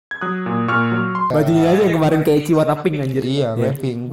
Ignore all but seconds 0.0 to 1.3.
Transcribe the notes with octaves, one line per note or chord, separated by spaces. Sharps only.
G#6
F#3 D#6 F#6
A#2
A#2 C#6 F6
F#3
C6